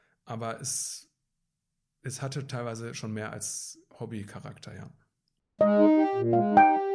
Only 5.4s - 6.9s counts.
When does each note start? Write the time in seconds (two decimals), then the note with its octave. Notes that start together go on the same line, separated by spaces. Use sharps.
5.61 G#3 D#5
5.79 D#4
5.97 G4
6.15 A#2
6.33 G#3 F5
6.51 D#4
6.57 G5
6.69 G4